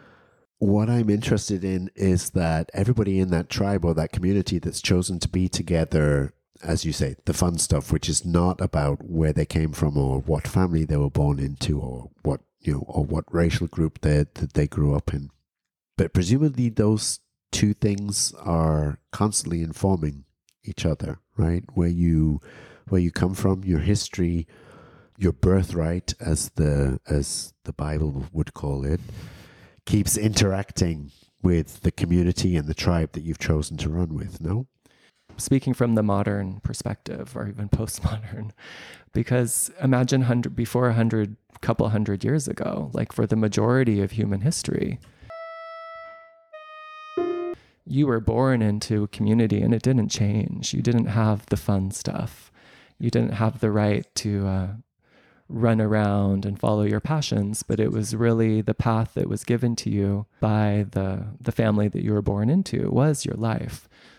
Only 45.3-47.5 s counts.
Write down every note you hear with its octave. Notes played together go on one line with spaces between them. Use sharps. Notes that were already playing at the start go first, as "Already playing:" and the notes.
Already playing: E5
D#5
F4